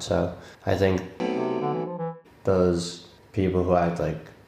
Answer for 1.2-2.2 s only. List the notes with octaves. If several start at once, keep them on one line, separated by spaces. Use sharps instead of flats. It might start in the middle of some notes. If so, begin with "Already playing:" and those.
Already playing: B1 B2 A3 C4
C3
D3
E3
F3
E3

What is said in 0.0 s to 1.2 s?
So I think